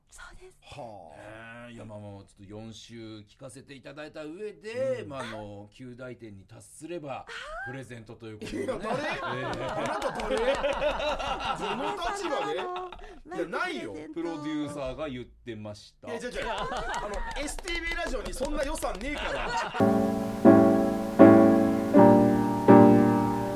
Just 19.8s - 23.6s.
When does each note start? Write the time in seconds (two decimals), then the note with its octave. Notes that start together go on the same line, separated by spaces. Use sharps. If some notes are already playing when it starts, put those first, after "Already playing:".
Already playing: A2 G3 C#4 E4
20.45 A2 G3 C#4 E4
21.19 A2 G3 C#4 E4
21.94 A#2 G3 D4
22.68 A#2 G3 D4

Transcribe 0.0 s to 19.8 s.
そうです。はあ。えーいやまあまあちょっと4週聞かせていただいた上で、まああの9大点に達すれば プレゼントということでね。誰？あなた誰？この立場でいやないよ。プロデューサーが言ってました。いや違う違うあの STV ラジオにそんな予算ねえから。